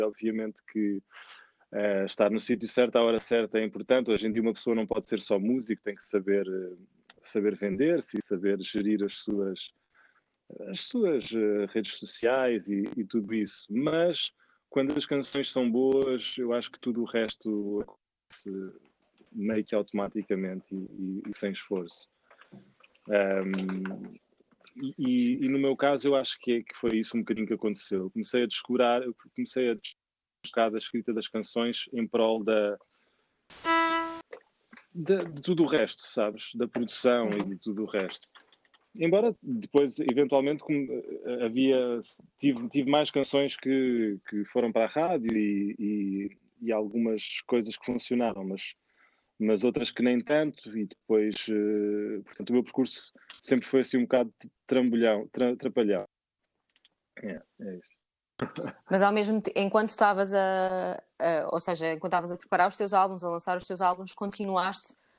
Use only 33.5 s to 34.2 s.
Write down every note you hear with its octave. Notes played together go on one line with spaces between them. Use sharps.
E4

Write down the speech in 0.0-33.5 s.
obviamente que uh, estar no sítio certo à hora certa é importante. Hoje em dia uma pessoa não pode ser só músico, tem que saber, uh, saber vender-se e saber gerir as suas, as suas uh, redes sociais e, e, tudo isso. Mas quando as canções são boas, eu acho que tudo o resto se meio que automaticamente e, e, e sem esforço. Um, e, e, no meu caso eu acho que, é, que foi isso um bocadinho que aconteceu. Comecei a descurar, comecei a descobrir a escrita das canções em prol da,